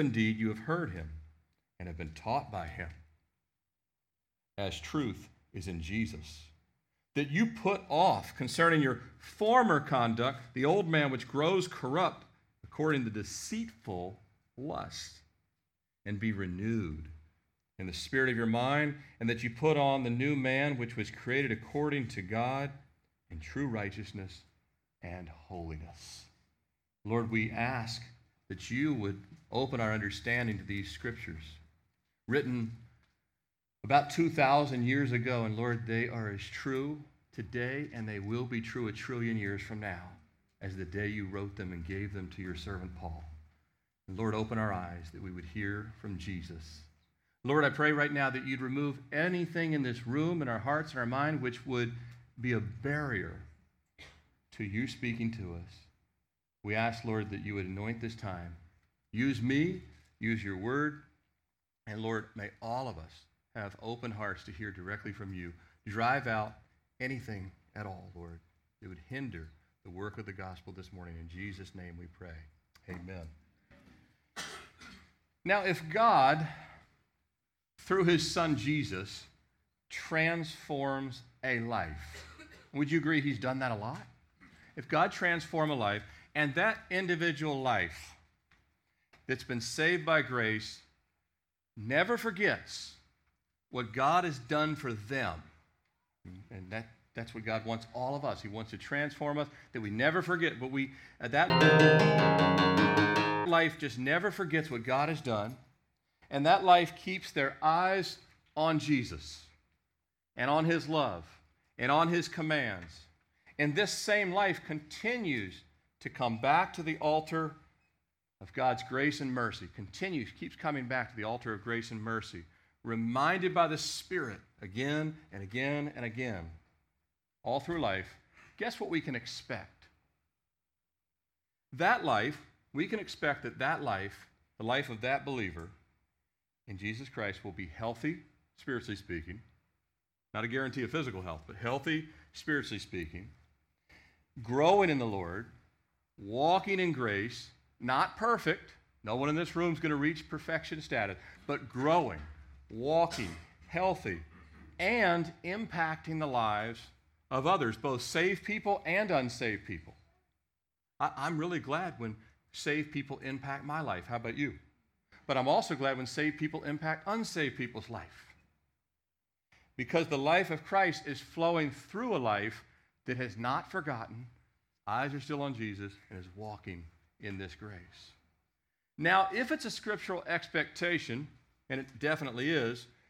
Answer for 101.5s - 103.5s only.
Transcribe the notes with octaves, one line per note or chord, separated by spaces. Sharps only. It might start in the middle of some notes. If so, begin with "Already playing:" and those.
Already playing: E2 C3 A#5 C6
D#3
D#3
G#3
F#2
F#2
F#2
G#2
G#2
G#2